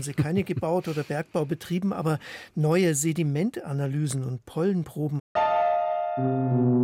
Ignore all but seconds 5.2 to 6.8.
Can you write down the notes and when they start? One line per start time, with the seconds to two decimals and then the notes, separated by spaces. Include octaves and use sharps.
5.35 D#5 F5 A5
6.18 C3
6.51 B2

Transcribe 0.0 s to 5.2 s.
sie keine gebaut oder Bergbau betrieben, aber neue Sedimentanalysen und Pollenproben